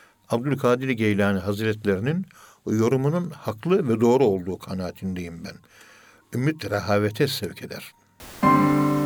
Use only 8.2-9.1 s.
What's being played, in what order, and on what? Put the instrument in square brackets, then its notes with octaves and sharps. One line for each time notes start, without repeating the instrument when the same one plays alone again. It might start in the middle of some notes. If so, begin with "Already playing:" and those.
[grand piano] D3 G3 C4 C6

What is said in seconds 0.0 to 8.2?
Abdülkadir Geylani Hazretlerinin yorumunun haklı ve doğru olduğu kanaatindeyim ben. Ümit rehavete sevk eder.